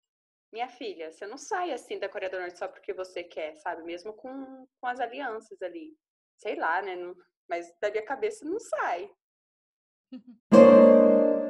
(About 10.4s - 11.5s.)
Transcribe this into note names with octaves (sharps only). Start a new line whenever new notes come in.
G#3 A#3 D4 C5 C#5 D#5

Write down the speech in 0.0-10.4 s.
Minha filha, você não sai assim da Coreia do Norte só porque você quer, sabe? Mesmo com, com as alianças ali. Sei lá, né? Não, mas da minha cabeça não sai.